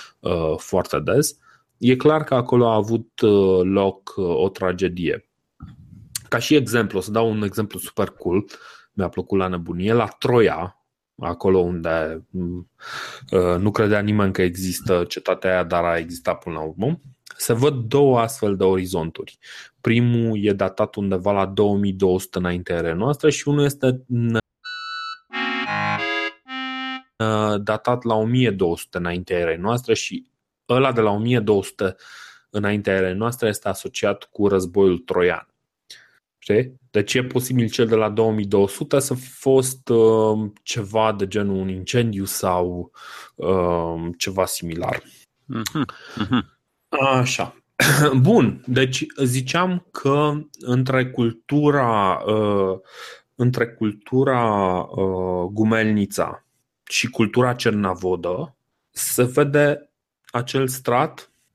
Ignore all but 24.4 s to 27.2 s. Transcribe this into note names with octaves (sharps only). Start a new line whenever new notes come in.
E6 F#6
A#3 C4 C#4 F#4
G#2 D#3 G#3 G#5
E4 G#4 C#5 F5
C4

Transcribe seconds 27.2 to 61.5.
datat la 1200 înainte ere noastră și ăla de la 1200 înainte ere noastră este asociat cu războiul troian. Știi? Deci e posibil cel de la 2200 să fi fost uh, ceva de genul un incendiu sau uh, ceva similar. Mm-hmm. Mm-hmm. Așa. Bun, deci ziceam că între cultura, uh, între cultura uh, gumelnița și cultura cernavodă se vede acel strat